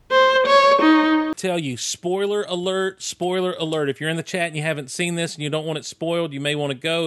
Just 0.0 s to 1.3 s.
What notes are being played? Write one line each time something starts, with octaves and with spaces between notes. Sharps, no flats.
C5
C#5
D#4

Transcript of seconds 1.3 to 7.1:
tell you spoiler alert, spoiler alert. If you're in the chat and you haven't seen this and you don't want it spoiled, you may want to go